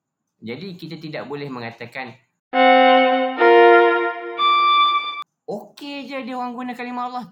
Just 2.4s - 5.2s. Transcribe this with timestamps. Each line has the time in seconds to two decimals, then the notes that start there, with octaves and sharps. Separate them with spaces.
2.54 C4 F#5
3.38 F4 A#4
4.38 D6